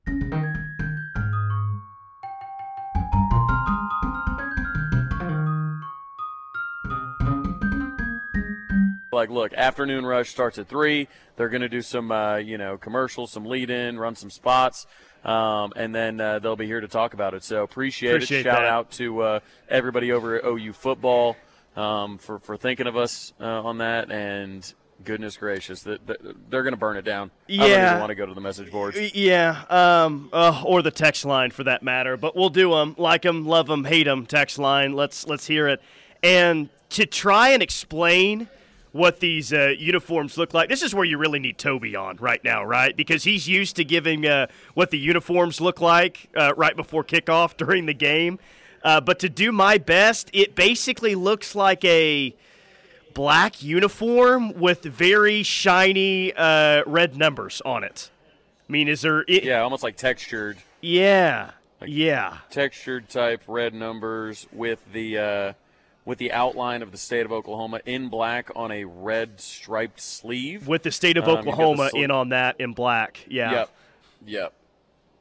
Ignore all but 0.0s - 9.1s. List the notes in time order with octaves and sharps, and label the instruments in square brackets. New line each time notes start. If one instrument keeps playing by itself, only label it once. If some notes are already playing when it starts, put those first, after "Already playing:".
[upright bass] C#4 [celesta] A#6
[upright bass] C#3
D#3
[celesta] G#6
[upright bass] D#3
[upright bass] D#3 [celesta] G6
[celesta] G6
[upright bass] G#2 [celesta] F6
[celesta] D#6
C#6
G5
G5
G5
G5
[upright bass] F2 [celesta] G#5
[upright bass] G2 [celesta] A#5
[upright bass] A#2 [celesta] C6
[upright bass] C3 [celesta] F6
[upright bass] G#3 [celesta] D#6
[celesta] D#6
[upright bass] C4
[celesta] F6
[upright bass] C4
[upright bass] C#4 [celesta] G#6
[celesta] G6
[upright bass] C4
[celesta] F6
[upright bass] D#3
[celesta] G6
[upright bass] C3
[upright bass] D#3 [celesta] C#6
[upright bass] F3
D#3
[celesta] D#6
C#6
D#6
F6
[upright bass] C#3
[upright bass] C3 [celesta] D#6
[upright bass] C3
[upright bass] C#3 [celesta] D#6
[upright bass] F3
[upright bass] G#3 [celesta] G6
[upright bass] C#4
C4
[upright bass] A#3 [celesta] G#6
[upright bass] G#3 [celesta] A#6
[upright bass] G3 [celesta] G6